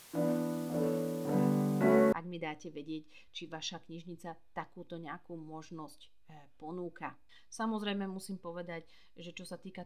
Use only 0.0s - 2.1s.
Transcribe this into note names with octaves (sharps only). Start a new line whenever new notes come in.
E3 B3 D4
E3 B3 D4 A4 C#5
D3 G3 B3
A3 C#4 F#4 B4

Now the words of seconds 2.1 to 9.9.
ak mi dáte vedieť, či vaša knižnica takúto nejakú možnosť ponúka. Samozrejme musím povedať, že čo sa týka